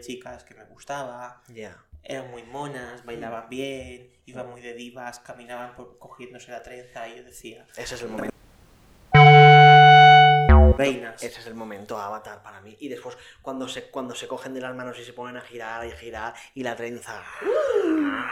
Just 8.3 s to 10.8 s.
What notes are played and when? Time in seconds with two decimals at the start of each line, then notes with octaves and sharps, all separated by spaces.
9.15 D3 F#5
10.49 D2